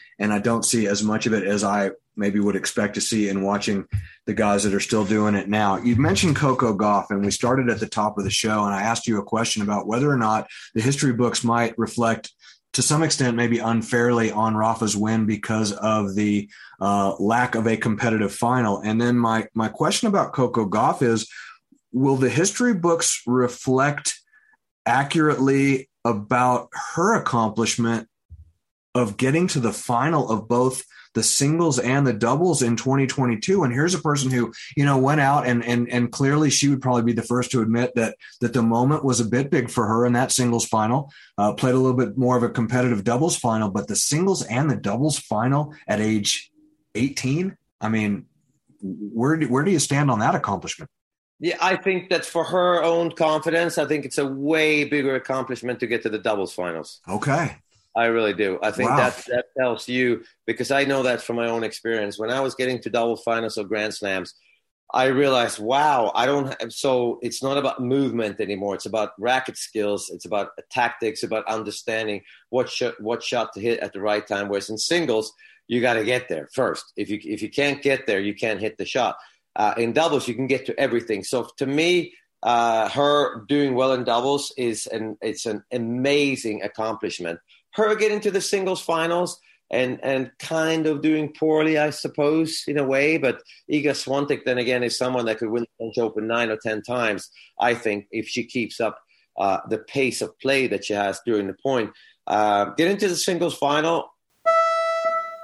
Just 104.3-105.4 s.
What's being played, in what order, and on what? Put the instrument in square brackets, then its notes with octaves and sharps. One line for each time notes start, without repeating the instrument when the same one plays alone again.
[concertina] E5